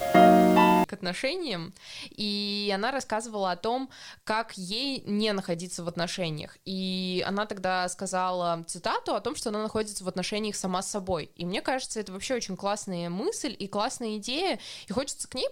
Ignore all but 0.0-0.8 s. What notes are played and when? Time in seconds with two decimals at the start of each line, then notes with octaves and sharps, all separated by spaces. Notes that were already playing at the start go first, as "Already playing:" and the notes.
Already playing: C#5 D#5 F5
0.14 F#3 A#3 D#4 F#4 D#5 F5
0.56 A5 B5